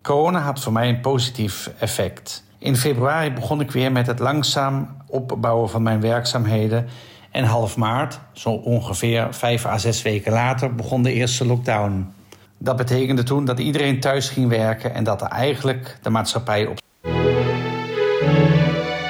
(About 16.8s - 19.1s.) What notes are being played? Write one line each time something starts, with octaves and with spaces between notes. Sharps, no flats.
E2 B2 G#4 B4
A4
A4
G#4 B4
E2 D3 A4 C#5
B4 D5
D5 F#5